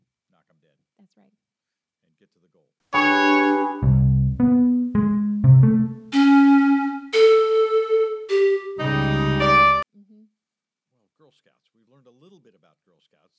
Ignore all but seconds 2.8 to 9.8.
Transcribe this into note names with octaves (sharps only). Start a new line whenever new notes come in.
D4 G4 G#4 B4 C#5
C2
B3
G#3
C3
A3
C#4
A4
G4
C#2 C#3 G3 D#4
D5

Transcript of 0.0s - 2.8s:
knock them dead that's right. and get to the goal.